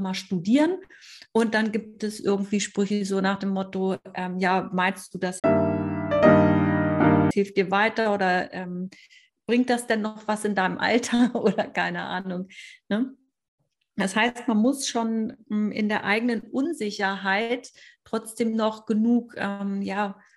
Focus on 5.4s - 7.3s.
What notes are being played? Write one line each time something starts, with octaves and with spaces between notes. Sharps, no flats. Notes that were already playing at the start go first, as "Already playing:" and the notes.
G2 D#3 G3 A#3 E5
D5
G2 D#3 G3 A#3 D#5
G2 D#3 G3 A#3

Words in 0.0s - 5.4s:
mal studieren. Und dann gibt es irgendwie Sprüche so nach dem Motto, ähm, ja, meinst du, das